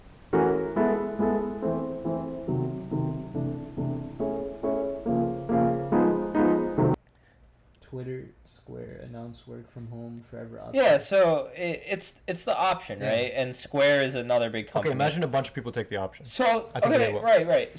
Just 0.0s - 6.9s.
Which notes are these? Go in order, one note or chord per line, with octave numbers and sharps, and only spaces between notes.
E3 A3 C#4 F#4 A#4
G#3 B3 E4 A4
G#3 B3 E4 A4
E3 A3 C4
E3 A3 C4
C3 D#3 F#3
C3 D#3 F#3
C3 E3 A3 D4
C3 E3 A3 D4
A3 C#4 E4 G#4 C#5
A3 C#4 E4 G#4 C#5
C#3 F3 A#3
C#3 F3 A#3
F3 G#3 B3 D#4
F3 G#3 B3 D#4
C3 D#3 F#3 A3 C4